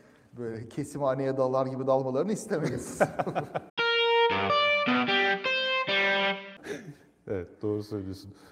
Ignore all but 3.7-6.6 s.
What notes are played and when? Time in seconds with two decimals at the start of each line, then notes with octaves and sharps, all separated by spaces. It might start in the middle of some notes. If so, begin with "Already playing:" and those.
3.79 A#4
4.31 G2
4.50 D5
4.87 B2
5.08 G3
5.46 C5
5.88 G3